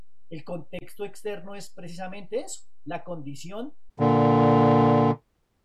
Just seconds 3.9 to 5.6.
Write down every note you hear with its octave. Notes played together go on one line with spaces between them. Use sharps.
A#2 D3